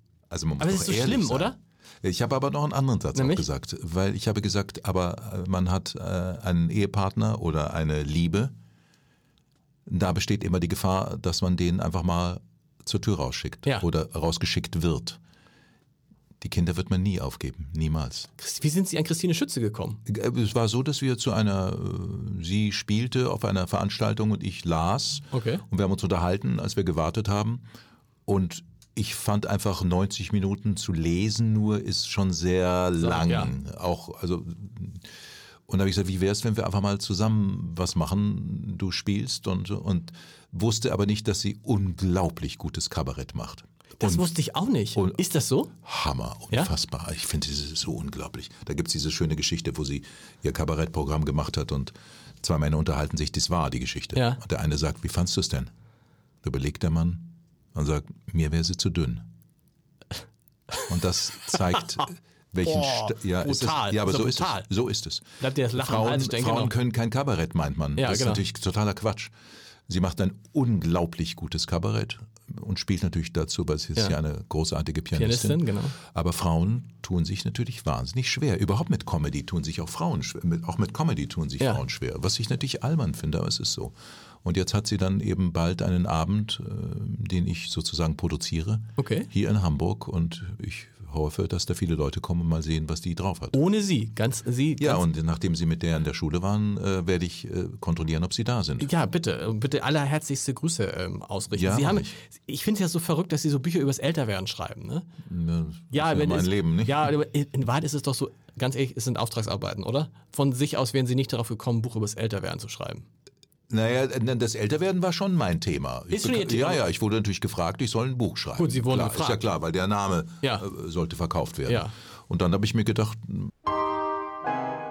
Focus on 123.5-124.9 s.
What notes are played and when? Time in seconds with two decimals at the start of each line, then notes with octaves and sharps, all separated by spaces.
123.67 D#4 G4 C6
124.44 C3 D#3 B3 F#5 G#5